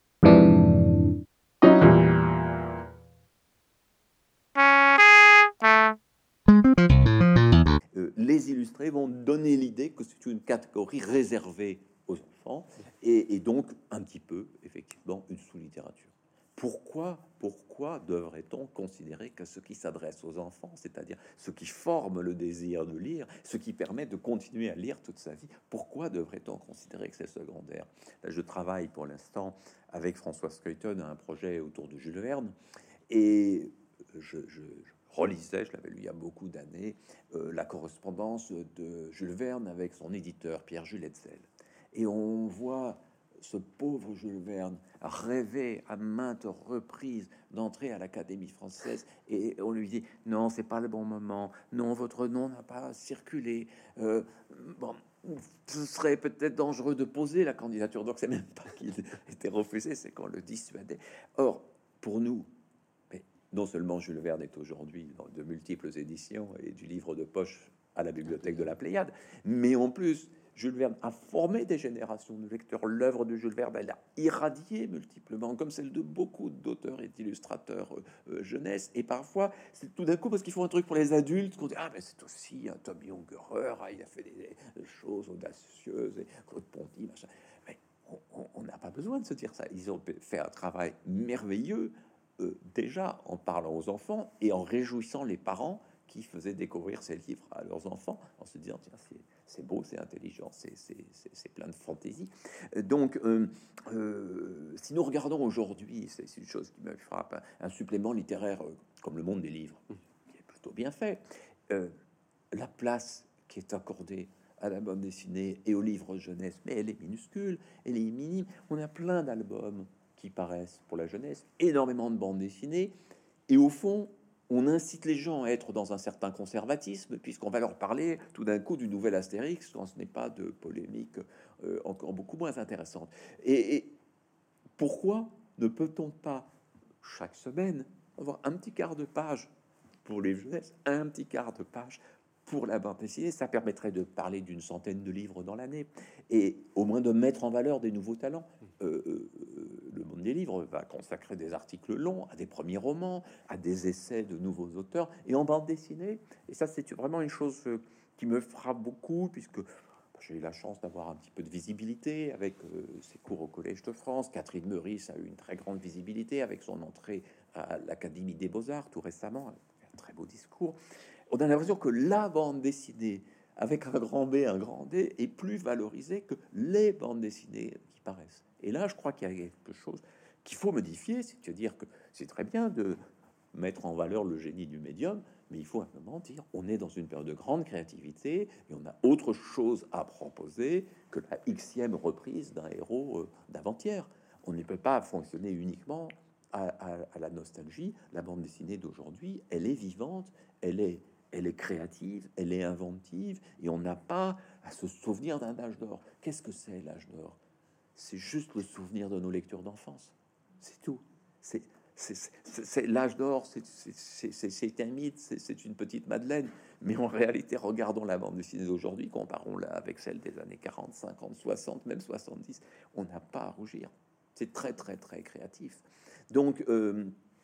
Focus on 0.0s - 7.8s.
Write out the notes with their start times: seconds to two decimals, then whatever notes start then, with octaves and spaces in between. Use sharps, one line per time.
0.23 F2 G#2 C3 E3 D4
1.62 F#3 C#4 D#4 E4 D#5
1.81 E2 A#2 G3
4.57 C#4
4.98 G#4
5.63 A3
6.48 G#3
6.64 C4
6.78 F3
6.89 C2
7.06 A2
7.20 F3
7.36 A#2
7.52 E2
7.66 D2